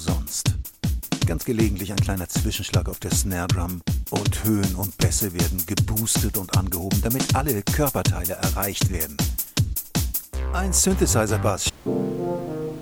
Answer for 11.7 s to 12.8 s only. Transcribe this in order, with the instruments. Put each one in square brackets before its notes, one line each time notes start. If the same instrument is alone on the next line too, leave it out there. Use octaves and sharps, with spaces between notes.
[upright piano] C3 D#3 A#3 F4 A4 [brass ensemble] G3
[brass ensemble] F3
D#3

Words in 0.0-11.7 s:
sonst. Ganz gelegentlich ein kleiner Zwischenschlag auf der Snare Drum und Höhen und Bässe werden geboostet und angehoben, damit alle Körperteile erreicht werden. Ein Synthesizer-Bass